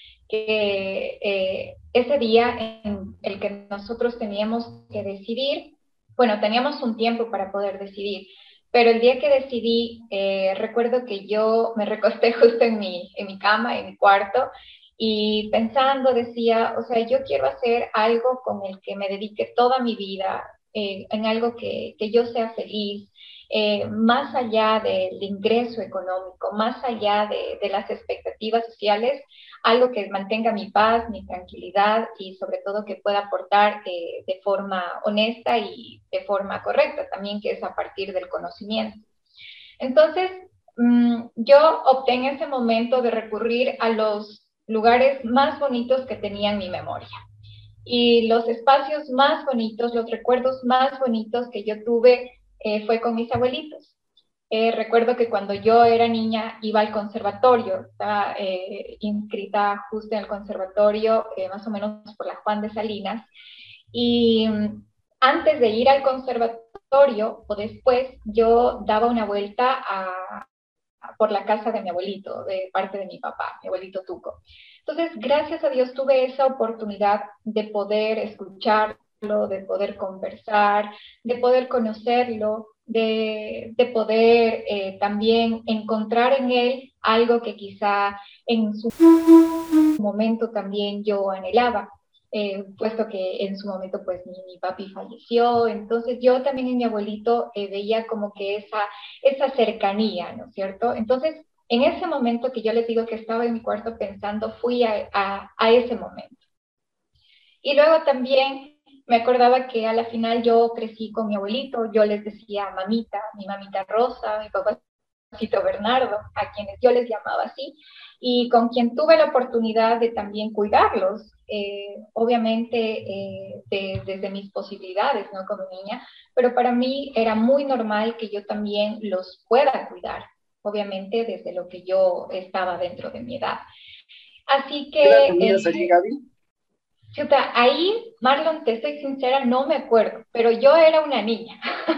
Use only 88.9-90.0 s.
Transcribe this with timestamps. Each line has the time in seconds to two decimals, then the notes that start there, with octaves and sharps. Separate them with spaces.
89.00 E4
89.27 E4
89.72 D#4